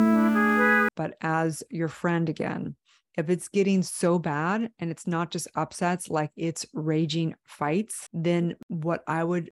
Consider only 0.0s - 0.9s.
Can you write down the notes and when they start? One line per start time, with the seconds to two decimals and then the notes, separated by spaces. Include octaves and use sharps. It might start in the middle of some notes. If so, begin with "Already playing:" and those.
Already playing: A3 E4
0.09 D4
0.33 G#4
0.56 B4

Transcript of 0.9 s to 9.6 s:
but as your friend again, if it's getting so bad and it's not just upsets, like it's raging fights, then what I would